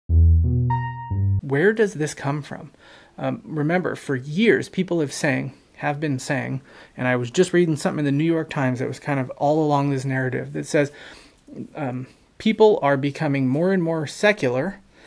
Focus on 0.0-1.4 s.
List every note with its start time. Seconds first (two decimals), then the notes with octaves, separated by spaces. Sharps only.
0.09 E2
0.44 B2
0.70 A#5
1.10 G2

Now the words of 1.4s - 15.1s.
Where does this come from? Um, remember, for years, people have saying, have been saying, and I was just reading something in the New York Times that was kind of all along this narrative that says um, people are becoming more and more secular